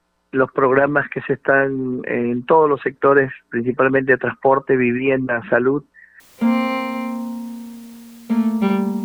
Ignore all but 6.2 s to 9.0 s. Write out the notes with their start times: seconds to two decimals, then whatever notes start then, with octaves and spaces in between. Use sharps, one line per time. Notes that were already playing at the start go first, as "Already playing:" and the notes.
6.41 A#3 C4
8.30 A3 A#3
8.61 G3